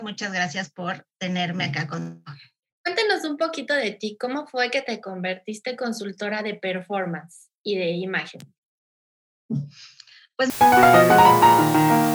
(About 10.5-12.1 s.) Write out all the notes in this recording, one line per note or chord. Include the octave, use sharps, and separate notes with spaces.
B3 G#5
F#5
B2
F5
F3 D#5
G#3 F#5
A#5
A#2 B5
A#2 A#5
D#3
D#3
A#3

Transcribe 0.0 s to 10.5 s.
muchas gracias por tenerme acá con Cuéntenos un poquito de ti. ¿Cómo fue que te convertiste consultora de performance y de imagen? Pues